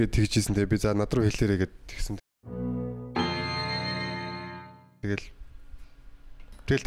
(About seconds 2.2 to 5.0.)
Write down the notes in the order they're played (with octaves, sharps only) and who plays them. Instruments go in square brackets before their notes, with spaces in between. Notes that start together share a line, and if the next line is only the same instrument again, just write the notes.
[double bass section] B1 B3
[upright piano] F2 G7 [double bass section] B2 D3 F#3 [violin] D#5 C7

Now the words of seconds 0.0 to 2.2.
гэж тэгжсэн. Тэгээ би за над руу хэлээрэй гэд тэгсэн.